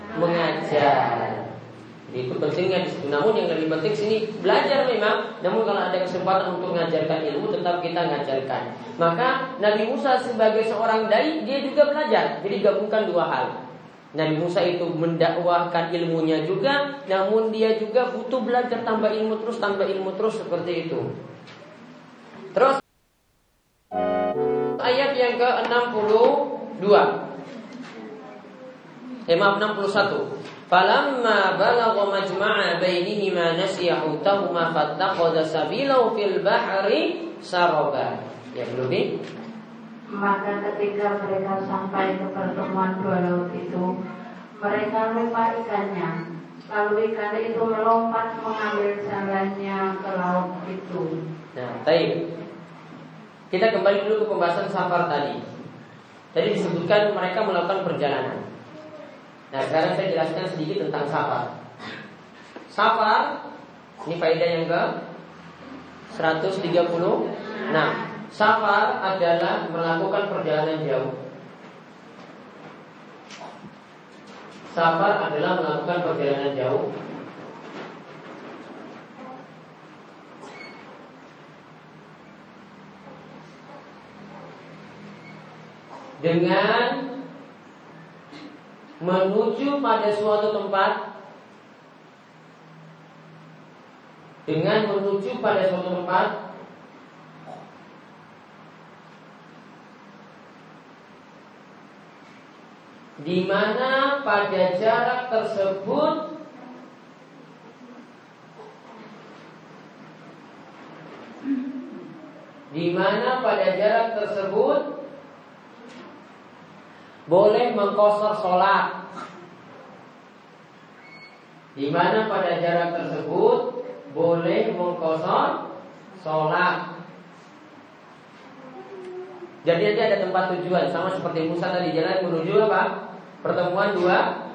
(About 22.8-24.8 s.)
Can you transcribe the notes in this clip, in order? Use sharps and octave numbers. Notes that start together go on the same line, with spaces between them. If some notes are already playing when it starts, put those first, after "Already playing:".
F#2 G#3 D#5 F#5
C#3 B3 F#4 A4